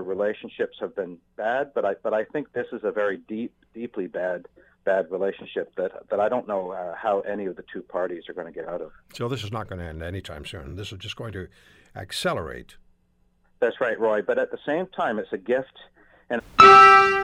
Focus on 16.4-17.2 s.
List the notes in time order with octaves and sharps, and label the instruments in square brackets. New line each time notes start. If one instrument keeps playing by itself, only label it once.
[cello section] G4 [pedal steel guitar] E6